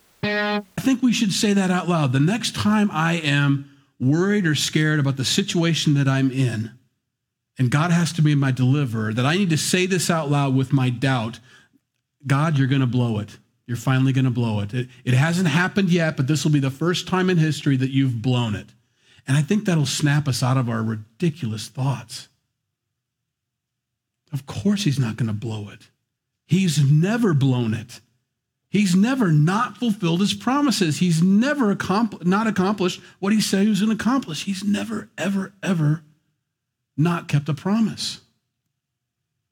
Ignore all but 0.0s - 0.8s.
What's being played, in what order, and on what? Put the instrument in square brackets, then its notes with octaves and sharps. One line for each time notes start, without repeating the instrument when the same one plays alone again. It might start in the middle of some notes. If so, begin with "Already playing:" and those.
[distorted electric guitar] G#3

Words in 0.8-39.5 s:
think we should say that out loud. The next time I am worried or scared about the situation that I'm in, and God has to be my deliverer, that I need to say this out loud with my doubt God, you're going to blow it. You're finally going to blow it. it. It hasn't happened yet, but this will be the first time in history that you've blown it. And I think that'll snap us out of our ridiculous thoughts. Of course, he's not going to blow it. He's never blown it. He's never not fulfilled his promises. He's never not accomplished what he said he was going to accomplish. He's never, ever, ever not kept a promise.